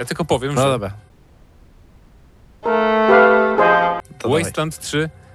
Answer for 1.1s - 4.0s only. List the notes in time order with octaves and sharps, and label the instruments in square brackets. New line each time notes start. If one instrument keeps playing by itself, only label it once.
[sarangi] A3 [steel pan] A#4
[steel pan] G4 B4 F5
[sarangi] F3 [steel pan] G#4 C5 D#5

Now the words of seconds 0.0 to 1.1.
Ja tylko powiem, No że dobra.